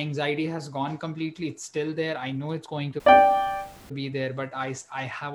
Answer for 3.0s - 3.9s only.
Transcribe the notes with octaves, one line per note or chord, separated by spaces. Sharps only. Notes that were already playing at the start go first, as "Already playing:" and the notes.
D5 G5